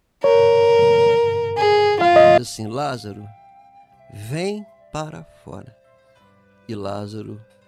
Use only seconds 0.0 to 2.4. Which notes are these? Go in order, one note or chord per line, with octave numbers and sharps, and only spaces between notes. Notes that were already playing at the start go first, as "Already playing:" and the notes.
A#4 C#5
G#4
F4 F5
D#5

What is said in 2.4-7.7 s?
assim: Lázaro, vem para fora. E Lázaro